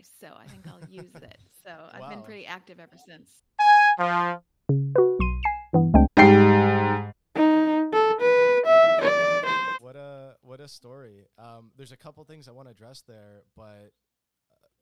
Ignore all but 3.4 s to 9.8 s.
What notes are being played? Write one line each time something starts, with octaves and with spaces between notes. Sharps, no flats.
G#5
F3
C#3
F#4 B4
B1 C6 D#7
G#5 C7 E7
G2 E3 B3
C#2 G#3 A3 C4 D4 G5
G#2 G3 G5 C7
D#4
A4
B4
E5
D5
C5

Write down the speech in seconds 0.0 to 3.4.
So I think I'll use it." So I've been pretty active ever since.